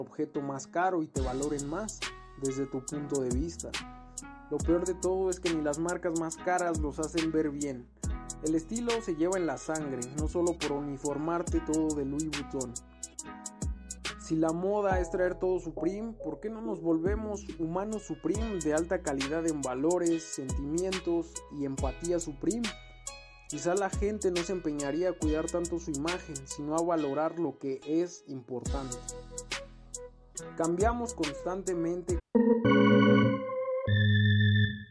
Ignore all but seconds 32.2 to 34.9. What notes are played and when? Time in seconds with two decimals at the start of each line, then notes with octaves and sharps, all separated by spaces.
32.35 A3 B3 A#4
32.65 A#2 G#3 C#4 B4 C#6 F#6
33.24 C5
33.87 G#2 A6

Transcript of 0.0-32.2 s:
objeto más caro y te valoren más desde tu punto de vista. Lo peor de todo es que ni las marcas más caras los hacen ver bien, el estilo se lleva en la sangre, no solo por uniformarte todo de Louis Vuitton. Si la moda es traer todo Supreme, ¿por qué no nos volvemos humanos Supreme de alta calidad en valores, sentimientos y empatía Supreme? Quizá la gente no se empeñaría a cuidar tanto su imagen, sino a valorar lo que es importante. Cambiamos constantemente